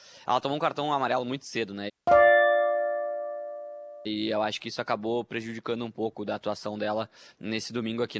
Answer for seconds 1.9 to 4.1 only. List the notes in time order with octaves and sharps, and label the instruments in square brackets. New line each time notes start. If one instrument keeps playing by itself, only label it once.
[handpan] D5 F5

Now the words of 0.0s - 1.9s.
Ela tomou um cartão amarelo muito cedo, né?